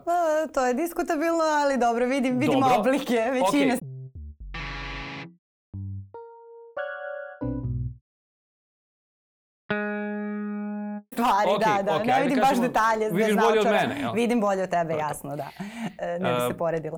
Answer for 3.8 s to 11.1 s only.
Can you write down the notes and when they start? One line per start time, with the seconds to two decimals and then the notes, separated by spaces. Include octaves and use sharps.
3.81 C3
4.15 D2
4.40 F#1
4.55 C#3 E3
5.74 G2
6.14 A#4
6.77 C#5 D5 F#5 F6 F#6 G#6
7.41 A#1 B2 C4 D4 B4
7.63 B1 G#2 B2
9.70 G#3